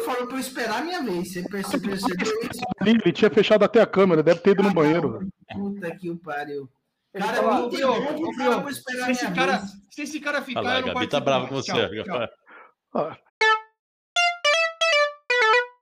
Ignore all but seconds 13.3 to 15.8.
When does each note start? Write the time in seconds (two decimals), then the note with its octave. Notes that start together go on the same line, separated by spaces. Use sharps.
13.41 A4
14.16 F5
14.44 D5
14.53 E5
14.81 E5
14.92 D5
15.30 B4
15.42 A4
15.53 B4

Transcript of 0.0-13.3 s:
e falou para eu esperar a minha vez. Você perce- percebeu isso? Ele tinha fechado até a câmera, deve ter ido no banheiro. Puta que o pariu. Ele Cara, fala, me "Ô, Brioco, interrompe eu esperar a se esse minha cara, vez. se esse cara ficar, lá, eu não a Gabi tá brava com você. Tchau, tchau. Ó,